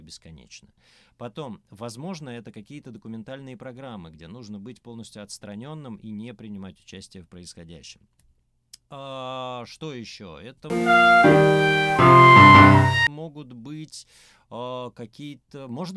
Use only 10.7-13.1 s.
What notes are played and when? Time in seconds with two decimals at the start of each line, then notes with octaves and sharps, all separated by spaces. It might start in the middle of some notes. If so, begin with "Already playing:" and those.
Already playing: F3 A#3
10.87 F5
11.24 D#3 G3 G5
11.99 C3 F3 C6
12.36 G2 C3
12.54 G2 C3
12.73 A#5